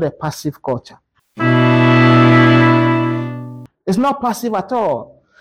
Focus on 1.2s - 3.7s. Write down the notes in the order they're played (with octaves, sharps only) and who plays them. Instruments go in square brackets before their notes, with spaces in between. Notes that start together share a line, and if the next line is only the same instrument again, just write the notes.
[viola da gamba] B2 D4 [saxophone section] E4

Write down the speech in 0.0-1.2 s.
a passive culture.